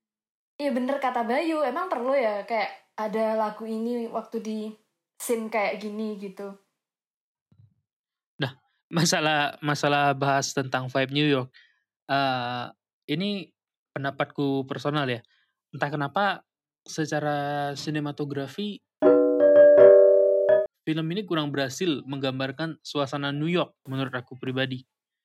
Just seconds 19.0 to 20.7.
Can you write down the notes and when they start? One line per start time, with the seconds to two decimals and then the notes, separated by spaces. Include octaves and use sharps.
19.02 D4 F#4 B4 D#5
19.40 D5
19.56 D5
19.78 G4 B4 D5 D#5
20.49 D#5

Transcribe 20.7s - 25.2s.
film ini kurang berhasil menggambarkan suasana New York menurut aku pribadi.